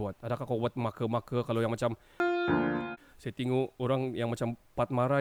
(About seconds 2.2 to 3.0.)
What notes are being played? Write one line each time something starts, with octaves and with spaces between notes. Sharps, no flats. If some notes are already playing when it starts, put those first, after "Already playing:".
Already playing: F4
D2 D3 F3 A#3